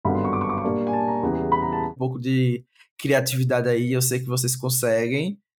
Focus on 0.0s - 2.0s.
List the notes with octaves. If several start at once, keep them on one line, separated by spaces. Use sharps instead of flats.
G#1 G2 D3 F#3 B3 B5
C6
C#6
D6
C#6
D6
C#6
A#2 G3 A#3 D4
G#5
A5
A#5
E2 C#3 E3 G3 B3
B5
A#5
A5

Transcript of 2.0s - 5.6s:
pouco de criatividade aí, eu sei que vocês conseguem,